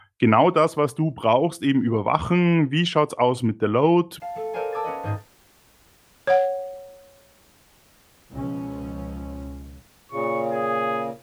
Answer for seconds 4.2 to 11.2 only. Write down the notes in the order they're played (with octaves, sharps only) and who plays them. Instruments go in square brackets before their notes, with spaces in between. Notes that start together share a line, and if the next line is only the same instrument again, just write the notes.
[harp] F5 A5
A3 A4
A4 A#4 C5 D5 F5 G#5
A#4 A5 D6 E6 G#6 A6
C#4 F#4 B4 D#5
D#1 G#2 G#4 D#5 G6 A6
[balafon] C#5 F#5
[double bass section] C#2 B2 F3 C#4
[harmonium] A#2 C#3 [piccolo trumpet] C#6
[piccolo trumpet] G#4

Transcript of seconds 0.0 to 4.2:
genau das, was du brauchst, eben überwachen. Wie schaut's aus mit der Load?